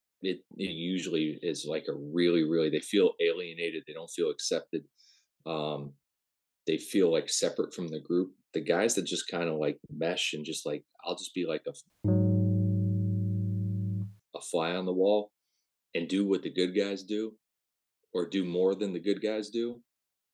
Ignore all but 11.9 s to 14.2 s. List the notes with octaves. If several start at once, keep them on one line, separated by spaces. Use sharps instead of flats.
G#2 F#3